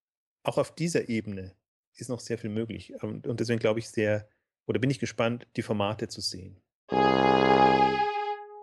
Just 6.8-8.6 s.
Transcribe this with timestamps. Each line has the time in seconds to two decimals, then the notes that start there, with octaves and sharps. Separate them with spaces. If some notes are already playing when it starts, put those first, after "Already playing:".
6.93 C2 G#4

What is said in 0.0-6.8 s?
auch auf dieser Ebene ist noch sehr viel möglich. Und, und deswegen glaube ich sehr, oder bin ich gespannt, die Formate zu sehen.